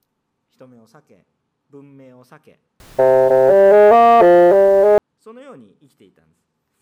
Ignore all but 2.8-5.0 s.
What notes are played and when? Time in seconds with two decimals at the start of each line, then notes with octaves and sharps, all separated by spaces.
2.99 C3
3.30 C3
3.50 G3
3.71 G#3
3.91 A#3
4.21 F3
4.52 G3
4.83 G#3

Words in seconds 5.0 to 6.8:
そのように生きていたんです。